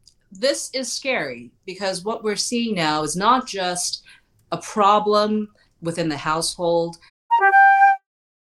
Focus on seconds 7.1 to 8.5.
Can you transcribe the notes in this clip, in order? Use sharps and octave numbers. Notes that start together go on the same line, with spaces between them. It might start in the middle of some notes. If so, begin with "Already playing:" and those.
A#5
G4
G5